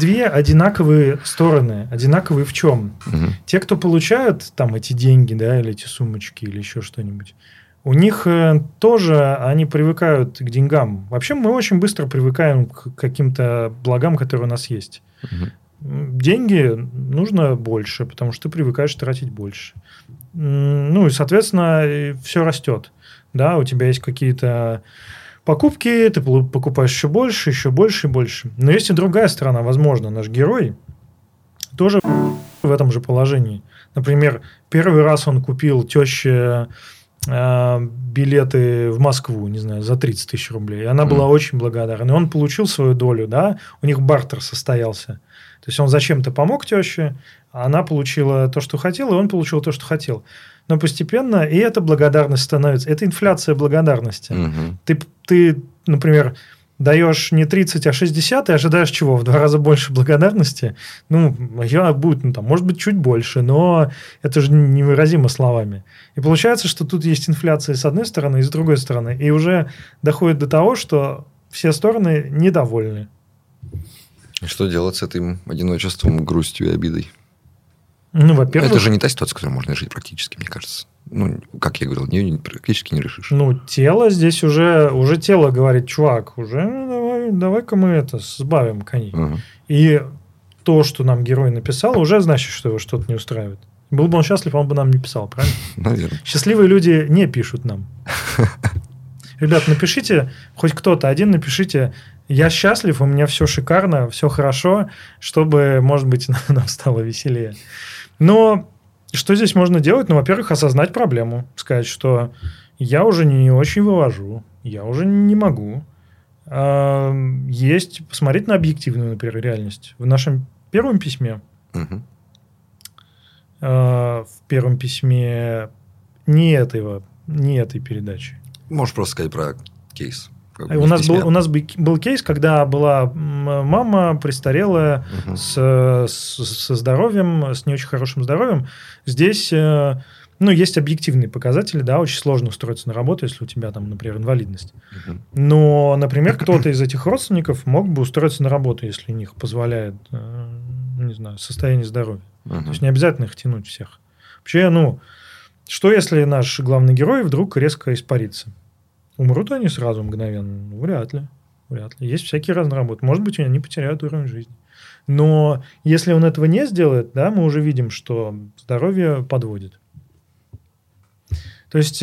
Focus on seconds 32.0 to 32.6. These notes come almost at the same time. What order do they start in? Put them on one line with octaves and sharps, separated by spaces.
A2 D3 F#3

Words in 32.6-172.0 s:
в этом же положении. Например, первый раз он купил теще э, билеты в Москву, не знаю, за 30 тысяч рублей. И она Мгм. была очень благодарна. И он получил свою долю, да, у них бартер состоялся. То есть он зачем-то помог теще, а она получила то, что хотела, и он получил то, что хотел. Но постепенно и эта благодарность становится, это инфляция благодарности. Мгм. Ты, ты, например, даешь не 30, а 60, и ожидаешь чего? В два раза больше благодарности? Ну, я будет, ну, там, может быть, чуть больше, но это же невыразимо словами. И получается, что тут есть инфляция с одной стороны и с другой стороны. И уже доходит до того, что все стороны недовольны. Что делать с этим одиночеством, грустью и обидой? Ну, во-первых, Это же не та ситуация, в которой можно жить практически, мне кажется. Ну, как я говорил, ее практически не решишь. ну, тело здесь уже, уже тело говорит, чувак, уже ну, давай, давай-ка мы это сбавим коней. Ага. И то, что нам герой написал, уже значит, что его что-то не устраивает. Был бы он счастлив, он бы нам не писал, правильно? Наверное. Счастливые люди не пишут нам. Ребят, напишите, хоть кто-то один напишите, я счастлив, у меня все шикарно, все хорошо, чтобы, может быть, нам стало веселее. Но что здесь можно делать? Ну, во-первых, осознать проблему, сказать, что я уже не очень вывожу, я уже не могу. А, Есть посмотреть на объективную, например, реальность. В нашем первом письме э, в первом письме не этого, не этой передачи. Можешь просто сказать про кейс. Как бы У нас, был, у нас бы- был кейс, когда была мама престарелая Мгм. с, с- со здоровьем, с не очень хорошим здоровьем. Здесь, э, ну, есть объективные показатели, да, очень сложно устроиться на работу, если у тебя там, например, инвалидность. Но, например, кто-то из этих родственников мог бы устроиться на работу, если у них позволяет, э, не знаю, состояние здоровья. То Мгм. есть не обязательно их тянуть всех. Вообще, ну, что если наш главный герой вдруг резко испарится? Умрут они сразу мгновенно? Ну, Вряд ли. Вряд ли. Есть всякие разные работы. Может быть, они потеряют уровень жизни. Но если он этого не сделает, да, мы уже видим, что здоровье подводит. То есть,